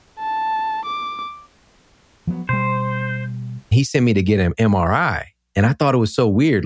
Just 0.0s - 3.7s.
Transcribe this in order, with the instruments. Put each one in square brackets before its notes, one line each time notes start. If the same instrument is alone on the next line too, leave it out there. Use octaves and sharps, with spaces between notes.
[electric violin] A5
D6
[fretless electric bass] F3 F#3 B3
[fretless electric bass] B2 G3 [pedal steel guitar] C5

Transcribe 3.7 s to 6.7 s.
he sent me to get an MRI. And I thought it was so weird,